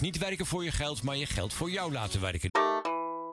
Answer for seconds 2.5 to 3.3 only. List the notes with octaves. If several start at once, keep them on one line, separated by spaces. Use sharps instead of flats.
A3 D#4 G4 A#4
E3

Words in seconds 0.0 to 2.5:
Niet werken voor je geld, maar je geld voor jou laten werken.